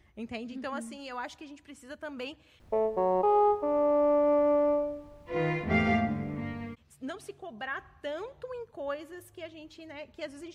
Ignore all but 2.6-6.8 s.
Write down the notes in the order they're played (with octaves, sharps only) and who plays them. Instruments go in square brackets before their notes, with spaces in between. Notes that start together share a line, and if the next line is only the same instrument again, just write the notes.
[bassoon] A3
F#3
G#4
D4
[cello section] D#3 F4 B4
E2 G#2 A3 A#3 G4 F5
G2 D3
A#3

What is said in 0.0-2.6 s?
Entende? Então, assim, eu acho que a gente precisa também